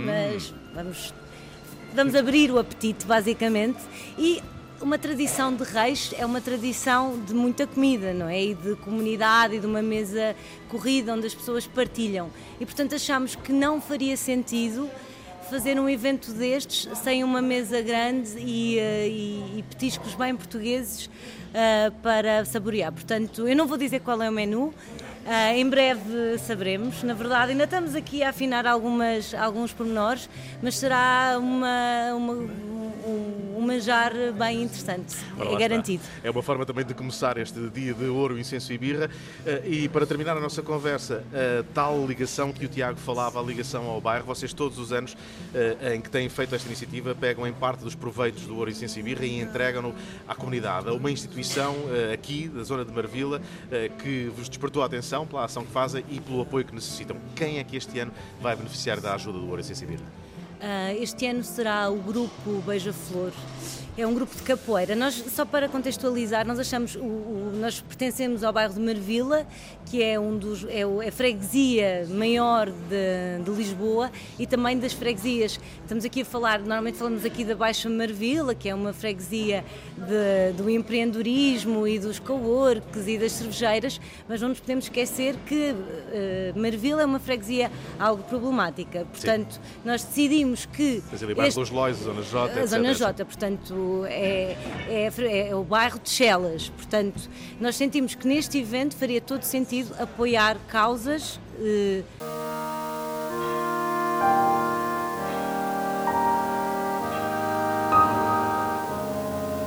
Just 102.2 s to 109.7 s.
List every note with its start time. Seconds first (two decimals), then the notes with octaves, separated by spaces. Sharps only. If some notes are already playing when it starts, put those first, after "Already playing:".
Already playing: D#3 A#3 D#4
103.29 D#3 A#3 F4
104.21 G5
105.15 D#3 G3 A#3 C#4 G4
106.07 A#5
106.99 G#2 D#3 A#3 D#4 G4
107.92 D#6
108.85 F2 C#3 G#3